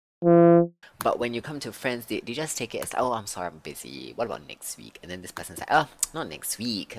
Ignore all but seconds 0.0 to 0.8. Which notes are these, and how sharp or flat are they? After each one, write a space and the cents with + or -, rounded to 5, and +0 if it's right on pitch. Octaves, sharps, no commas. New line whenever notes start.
F3 -45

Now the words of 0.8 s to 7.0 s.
But when you come to friends, they, they just take it as oh I'm sorry I'm busy. What about next week? And then this person's like, Oh, not next week.